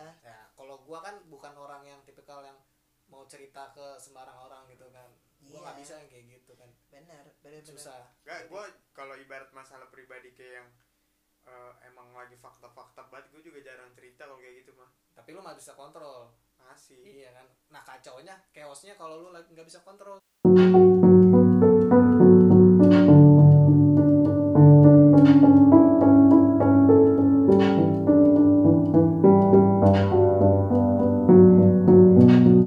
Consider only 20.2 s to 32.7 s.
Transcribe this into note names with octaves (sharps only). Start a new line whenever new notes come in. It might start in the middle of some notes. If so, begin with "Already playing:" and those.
F#3
F#4
F#3
B3
A4
B3
F#3
F#3
D4
D3
D3
D4
D4
D4
D3
D4
C#4
C#4
E4
C#4
E4
C#4
A4
C#4
G3
E3
D4
D4
E3
E3
G3
G3
G2
F#4
G2
B3
B3
F#3
G2
F#3
B2
F#3